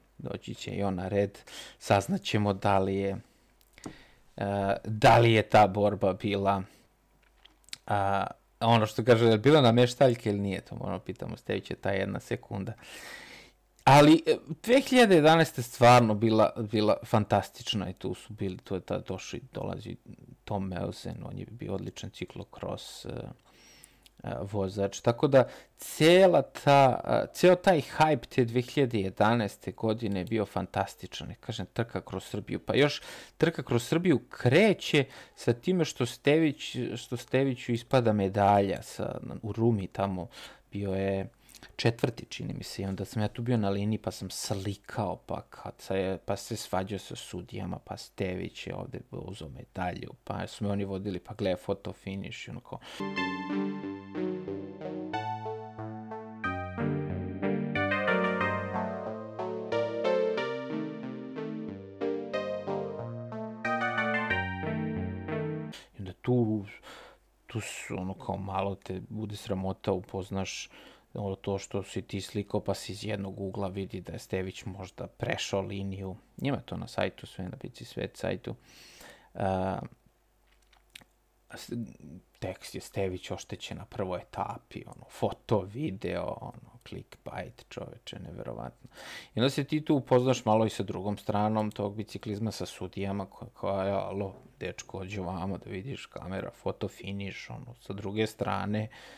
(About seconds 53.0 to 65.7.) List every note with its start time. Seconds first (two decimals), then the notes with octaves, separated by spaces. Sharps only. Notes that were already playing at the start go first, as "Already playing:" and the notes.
Already playing: F#2 D3 G3 A5 C6
53.16 F#2 A5 C6
53.50 D3 G3
53.83 G2
54.15 D#3 F#3
54.47 G2
54.81 D#3 F#3
55.13 A2 F#5 A5
55.45 A3
55.78 A2
56.11 A3
56.44 F#2 D#5 G5
56.78 D3 G3 A#3
57.09 F#2
57.42 D3 G3 A#3
57.75 G2 D5 F#5
57.91 C5 D#5
58.07 F#3 A3 A#4 D5
58.24 A#4 D5
58.40 G2 C5 D#5
58.74 F#3 A3
59.06 A2
59.39 F#3 A3
59.72 A2 A#4 D5
60.04 F#3 A3 A4 C5
60.37 C3 A#4 D5
60.70 D#3 A3
61.03 C3
61.36 D#3 A3
61.68 G2
62.01 D3 G3 A#3
62.33 G2 C5 D#5
62.67 D3 G3 A#3
62.99 A#2
63.32 A3
63.65 A#2 D#5 G5
63.81 D5 F#5
63.98 A3 D5 F#5
64.14 A5 C6
64.30 F#2 G5 A#5
64.63 D#3 A3
64.96 F#2
65.28 D#3 A3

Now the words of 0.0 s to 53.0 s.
doći će i on na red, saznaćemo da li je a, da li je ta borba bila a, ono što kaže, je bila na meštaljke ili nije, to moramo pitamo Stevića ta jedna sekunda. Ali 2011. E, stvarno bila, bila fantastična i tu su bili, tu je ta došli, dolazi Tom Meusen, on je bio odličan ciklokros, uh, vozač. Tako da cijela ta, cijel taj hype te 2011. godine je bio fantastičan. Kažem, trka kroz Srbiju. Pa još trka kroz Srbiju kreće sa time što Stević, što Steviću ispada medalja sa, u Rumi tamo bio je četvrti, čini mi se, i onda sam ja tu bio na liniji, pa sam slikao, pa, kad se, pa se svađao sa sudijama, pa Stević je ovde uzao medalju, pa su me oni vodili, pa gleda foto finish, ono kao,